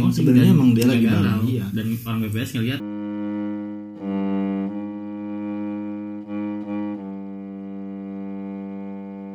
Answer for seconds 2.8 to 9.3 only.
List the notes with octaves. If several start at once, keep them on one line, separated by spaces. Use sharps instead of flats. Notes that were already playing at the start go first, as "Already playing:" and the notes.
Already playing: G#2
G2
G#2
G#2
G#2
G2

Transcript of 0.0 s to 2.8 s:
Posting Sebenarnya emang dia lagi galau. bahagia. Dan orang BPS ngelihat